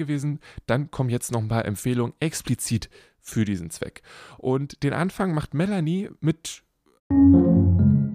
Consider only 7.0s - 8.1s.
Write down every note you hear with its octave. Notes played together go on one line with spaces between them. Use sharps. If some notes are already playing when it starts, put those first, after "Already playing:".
F2 C#4
F3 A3
F#2
C#3 G#3